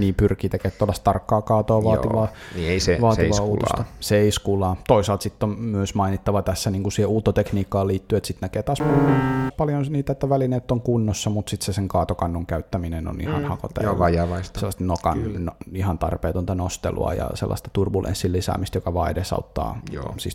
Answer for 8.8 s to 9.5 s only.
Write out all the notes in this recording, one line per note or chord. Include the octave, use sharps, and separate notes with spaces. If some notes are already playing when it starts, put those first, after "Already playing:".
Already playing: D3 D#3
C#3
C3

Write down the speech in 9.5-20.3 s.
paljon niitä, että välineet on kunnossa, mutta sitten se sen kaatokannun käyttäminen on ihan mm, hakota. Joo, vajavaista. Sellaista nokan no, ihan tarpeetonta nostelua ja sellaista turbulenssin lisäämistä, joka vaan edesauttaa joo, siis